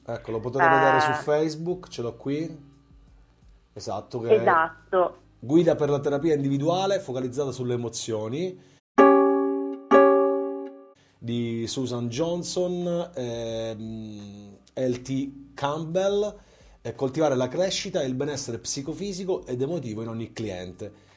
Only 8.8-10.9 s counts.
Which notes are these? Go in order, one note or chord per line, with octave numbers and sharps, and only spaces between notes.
C#4 G4 C#5
C#4 G4 C#5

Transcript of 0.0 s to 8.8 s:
Ecco, lo potete uh, vedere su Facebook, ce l'ho qui. Esatto, che esatto. Guida per la terapia individuale focalizzata sulle emozioni